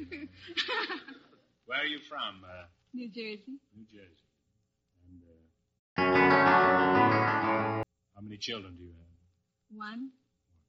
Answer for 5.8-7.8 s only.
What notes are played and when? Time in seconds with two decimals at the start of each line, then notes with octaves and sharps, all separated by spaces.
5.98 F#2 C#4
6.14 D3 B3
6.30 A3 C#4
6.46 F#3 D4
6.63 F#2
6.79 D3
6.95 A2 B3
7.11 G#3 C#4
7.27 G#3 D4
7.43 A2 C#4
7.60 A2